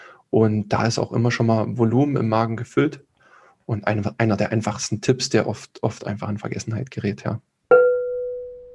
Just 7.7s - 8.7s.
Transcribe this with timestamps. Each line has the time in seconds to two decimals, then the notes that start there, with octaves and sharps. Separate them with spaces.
7.71 B4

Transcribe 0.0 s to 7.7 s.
Und da ist auch immer schon mal Volumen im Magen gefüllt. Und ein, einer der einfachsten Tipps, der oft, oft einfach in Vergessenheit gerät, ja.